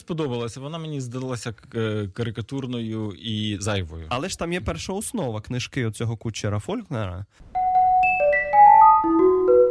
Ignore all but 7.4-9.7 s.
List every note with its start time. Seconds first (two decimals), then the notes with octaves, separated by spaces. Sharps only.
7.55 F#5
7.75 F#5
8.03 E7
8.20 D5
8.33 B6
8.53 G#5
8.66 A5
8.81 D#6
9.04 E4
9.19 F#4
9.48 B4